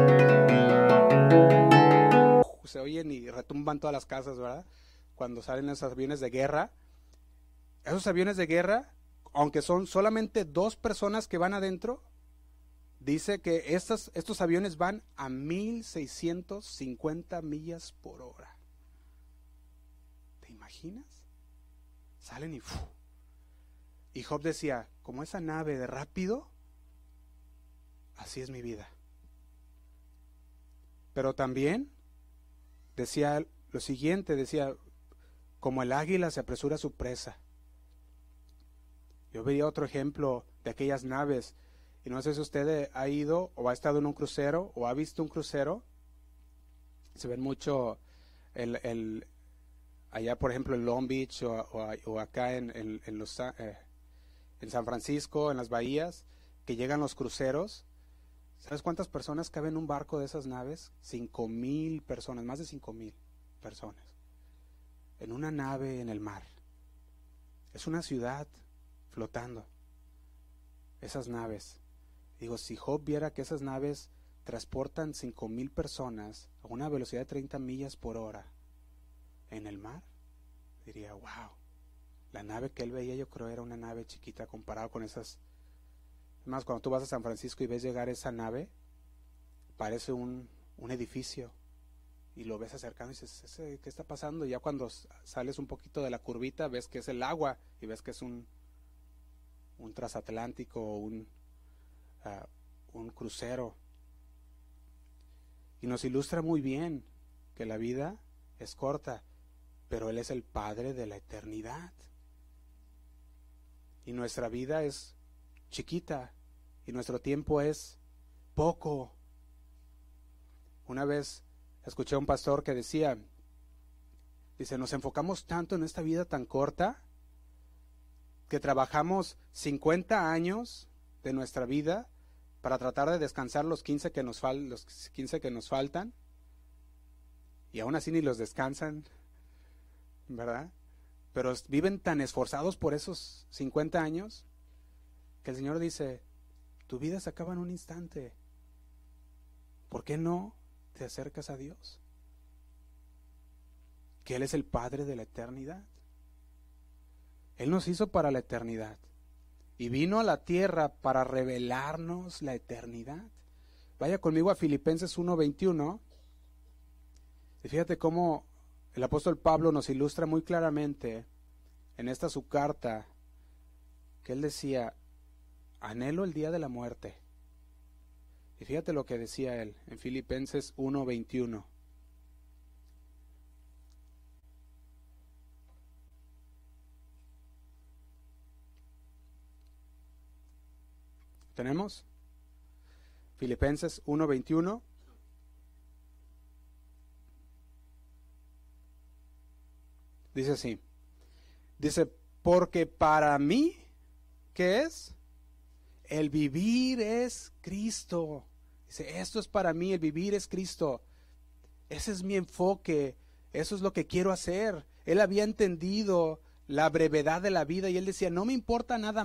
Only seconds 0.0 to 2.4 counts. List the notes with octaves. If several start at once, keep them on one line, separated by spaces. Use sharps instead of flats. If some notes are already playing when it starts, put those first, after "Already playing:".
Already playing: C#3 B3 C#5
F#3
B4
A3
B2
F#3
A3
C#3
E3
G#3
D3 A4
G#3
B3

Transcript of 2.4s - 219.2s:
se oyen y retumban todas las casas, ¿verdad? Cuando salen esos aviones de guerra. Esos aviones de guerra, aunque son solamente dos personas que van adentro, dice que estos, aviones van a 1650 millas por hora. ¿Te imaginas? Salen y... Y Job decía, como esa nave de rápido, así es mi vida. Pero también decía lo siguiente, decía, como el águila se apresura a su presa. Yo veía otro ejemplo de aquellas naves, y no sé si usted ha ido o ha estado en un crucero o ha visto un crucero. Se ven mucho el, allá, por ejemplo, en Long Beach o, acá en, los, eh, en San Francisco, en las bahías, que llegan los cruceros. ¿Sabes cuántas personas caben en un barco de esas naves? Cinco mil personas, más de cinco mil personas. En una nave en el mar. Es una ciudad flotando. Esas naves. Digo, si Job viera que esas naves transportan cinco mil personas a una velocidad de 30 millas por hora en el mar, diría, wow, la nave que él veía yo creo era una nave chiquita comparado con esas. Además, cuando tú vas a San Francisco y ves llegar esa nave, parece un, un edificio y lo ves acercando y dices, ¿qué está pasando? Y ya cuando sales un poquito de la curvita ves que es el agua y ves que es un, un transatlántico o un, ah, un crucero. Y nos ilustra muy bien que la vida es corta, pero Él es el Padre de la eternidad. Y nuestra vida es chiquita y nuestro tiempo es poco. Una vez escuché a un pastor que decía, dice, nos enfocamos tanto en esta vida tan corta que trabajamos 50 años de nuestra vida para tratar de descansar los 15 que nos, fal los 15 que nos faltan y aún así ni los descansan, ¿verdad? Pero viven tan esforzados por esos 50 años que el Señor dice, tu vida se acaba en un instante. ¿Por qué no te acercas a Dios? Que Él es el Padre de la eternidad. Él nos hizo para la eternidad y vino a la tierra para revelarnos la eternidad. Vaya conmigo a Filipenses 1:21 y fíjate cómo el apóstol Pablo nos ilustra muy claramente en esta su carta que él decía, anhelo el día de la muerte. Y fíjate lo que decía él en Filipenses 1:21. ¿Tenemos? Filipenses 1:21. Dice así. Dice, porque para mí, ¿qué es? El vivir es Cristo. Dice, esto es para mí, el vivir es Cristo. Ese es mi enfoque, eso es lo que quiero hacer. Él había entendido la brevedad de la vida y él decía, no me importa nada